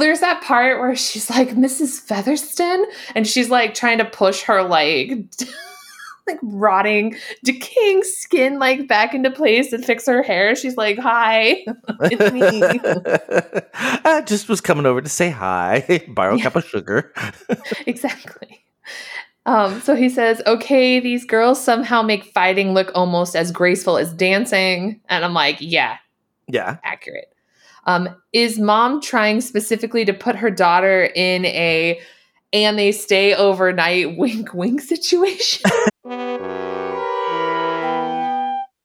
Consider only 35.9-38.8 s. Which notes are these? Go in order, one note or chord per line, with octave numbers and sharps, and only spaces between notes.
B3 G4 B4 C#5
F#2
A#4 B5
E3
B3 G5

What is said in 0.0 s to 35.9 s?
there's that part where she's like Mrs. Featherston, and she's like trying to push her like like rotting, decaying skin like back into place and fix her hair. She's like, "Hi, it's me." I just was coming over to say hi, borrow a Yeah. cup of sugar. exactly. Um, so he says, okay, these girls somehow make fighting look almost as graceful as dancing. And I'm like, yeah, yeah, accurate. Um, is mom trying specifically to put her daughter in a and they stay overnight wink wink situation?